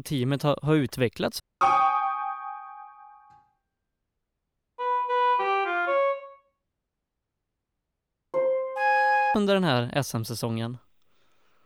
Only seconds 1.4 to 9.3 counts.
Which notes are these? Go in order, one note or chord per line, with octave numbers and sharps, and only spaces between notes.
G5 G#5 C#6 D#6
B4
B4
G4
F4
C#5
C5
G#5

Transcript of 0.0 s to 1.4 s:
teamet har utvecklats